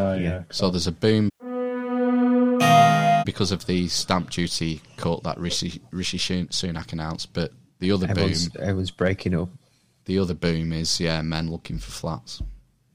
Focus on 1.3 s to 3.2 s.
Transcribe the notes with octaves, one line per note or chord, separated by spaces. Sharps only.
B3
D#3 G#3 F5 A#5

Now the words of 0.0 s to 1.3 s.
Oh, yeah. So there's a boom